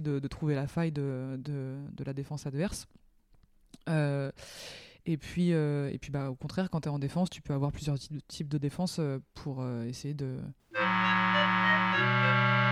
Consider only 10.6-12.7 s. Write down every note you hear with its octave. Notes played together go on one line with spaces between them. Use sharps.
A2 F#3 C5
C#5
D5
D#5
B2 G3 C#5
C5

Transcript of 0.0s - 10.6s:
de, trouver la faille de, de, la défense adverse. Euh, et puis, euh, et puis bah, au contraire, quand tu es en défense, tu peux avoir plusieurs types de défense pour essayer de,